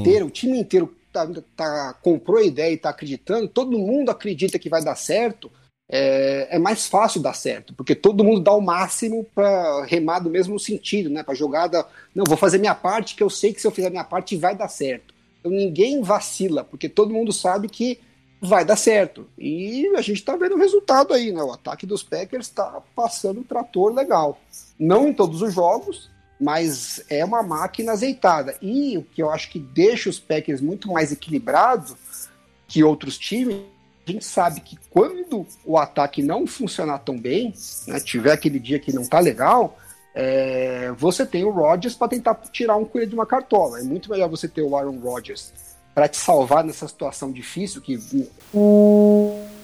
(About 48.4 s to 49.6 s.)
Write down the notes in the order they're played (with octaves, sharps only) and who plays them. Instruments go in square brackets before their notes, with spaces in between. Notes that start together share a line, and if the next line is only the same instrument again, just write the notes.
[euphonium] G#3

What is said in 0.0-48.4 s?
inteira, o time inteiro tá, tá, comprou a ideia e está acreditando, todo mundo acredita que vai dar certo, é, é, mais fácil dar certo, porque todo mundo dá o máximo para remar do mesmo sentido, né? Para jogada, não, vou fazer minha parte, que eu sei que se eu fizer minha parte vai dar certo. Então ninguém vacila, porque todo mundo sabe que vai dar certo. E a gente está vendo o resultado aí, né? O ataque dos Packers está passando um trator legal. Não em todos os jogos, mas é uma máquina azeitada. E o que eu acho que deixa os Packers muito mais equilibrados que outros times, a gente sabe que quando o ataque não funcionar tão bem, né, tiver aquele dia que não tá legal, é, você tem o Rodgers para tentar tirar um coelho de uma cartola. É muito melhor você ter o Aaron Rodgers para te salvar nessa situação difícil que